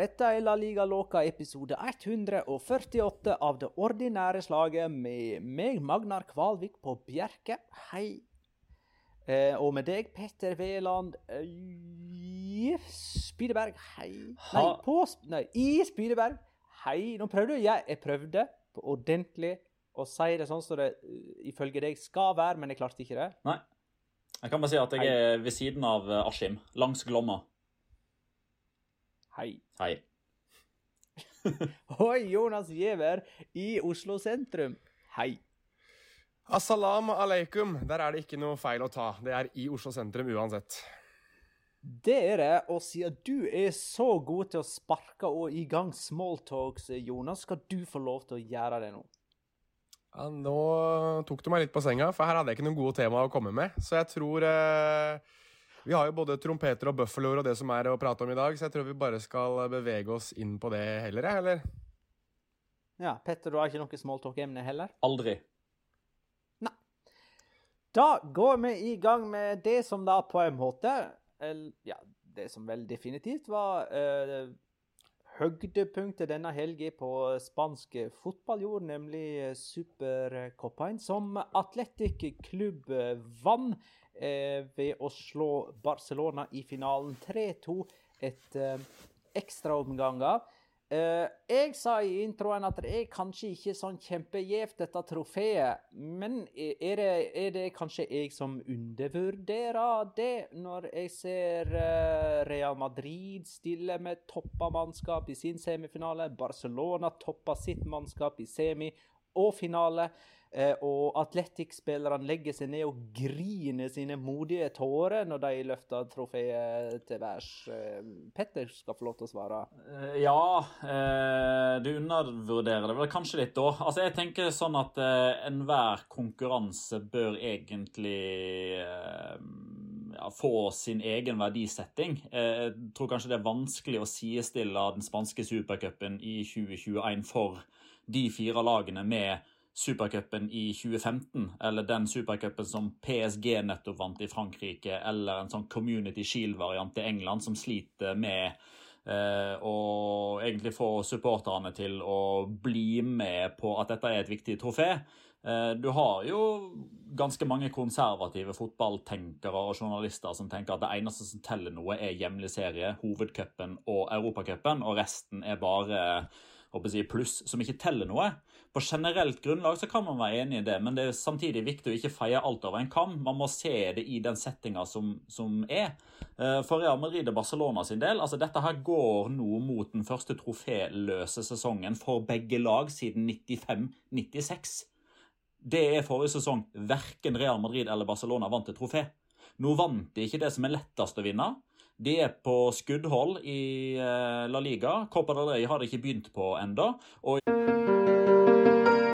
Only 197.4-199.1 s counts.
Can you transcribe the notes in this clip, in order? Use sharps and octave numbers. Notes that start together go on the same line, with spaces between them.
A#3
A#3
G3
G3
G3
A#3
A#3
A#4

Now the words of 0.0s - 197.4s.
Dette er La Liga Låka episode 148 av det ordinære slaget med meg, Magnar Kvalvik på Bjerke. Hei. Eh, og med deg, Petter Veland eh, Spydeberg. Hei. Nei, på Nei, i Spydeberg. Hei. Nå prøvde jeg Jeg prøvde på ordentlig å si det sånn som det uh, ifølge deg skal være, men jeg klarte ikke det. Nei. Jeg kan bare si at jeg er ved siden av eh, Askim, langs Glomma. Hei. Hei. Hoi, Jonas Giæver i Oslo sentrum. Hei. Assalam aleikum. Der er det ikke noe feil å ta. Det er i Oslo sentrum uansett. Det er det, og siden du er så god til å sparke og i gang smalltalks, Jonas, skal du få lov til å gjøre det nå. Ja, nå tok du meg litt på senga, for her hadde jeg ikke noen gode tema å komme med. Så jeg tror eh, vi har jo både trompeter og buffaloer og det som er å prate om i dag, så jeg tror vi bare skal bevege oss inn på det heller, jeg, eller? Ja, Petter, du har ikke noe smalltalk-emne heller? Aldri. Nei. Da går vi i gang med det som da på en måte eller, Ja, det som vel definitivt var uh, høydepunktet denne helga på spansk fotballjord, nemlig Supercopaen, som Atletic Klubb vant eh, ved å slå Barcelona i finalen 3-2 etter eh, ekstraomganger. Uh, jeg sa i introen at det er kanskje ikke sånn kjempegjevt, dette trofeet. Men er det, er det, kanskje jeg som undervurderer det, når jeg ser uh, Real Madrid stille med toppa mannskap i sin semifinale, Barcelona toppa sitt mannskap i semi og finale. Eh, og Atletic-spillerne legger seg ned og griner sine modige tårer når de løfter trofeet til værs. Eh, Petter skal få lov til å svare. Eh, ja, du undervurderer det vel kanskje litt da. Altså, jeg tenker sånn at enhver konkurranse bør egentlig ja, få sin egen verdisetting. Jeg tror kanskje det er vanskelig å sidestille den spanske supercupen i 2021 for de fire lagene med supercupen i 2015, eller den supercupen som PSG nettopp vant i Frankrike, eller en sånn Community Shield-variant i England som sliter med eh, å egentlig få supporterne til å bli med på at dette er et viktig trofé. Eh, du har jo ganske mange konservative fotballtenkere og journalister som tenker at det eneste som teller noe, er hjemlig serie, hovedcupen og europacupen, og resten er bare pluss som ikke teller noe. På generelt grunnlag så kan man være enig i det, men det er samtidig viktig å ikke feie alt over en kam. Man må se det i den settinga som, som, er. Eh, for Real Madrid og Barcelona sin del, altså dette her går nå mot den første troféløse sesongen for begge lag siden 95-96. Det er forrige sesong verken Real Madrid eller Barcelona vant et trofé. Nå vant de ikke det som er lettest å vinne. De er på skuddhold i eh, La Liga. Copa del Rey har de ikke begynt på enda, og